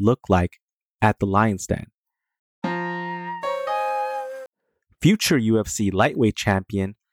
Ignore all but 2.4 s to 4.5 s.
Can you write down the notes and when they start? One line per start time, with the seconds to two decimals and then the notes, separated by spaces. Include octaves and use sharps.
2.64 F3 A#5
3.43 C5 C#5
3.67 D#5 G#5